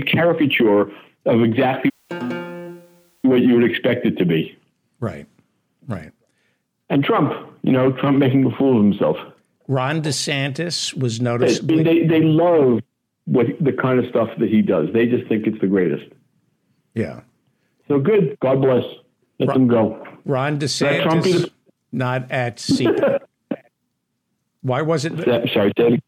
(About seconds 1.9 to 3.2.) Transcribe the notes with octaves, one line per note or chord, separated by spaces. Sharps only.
F3
B2
F3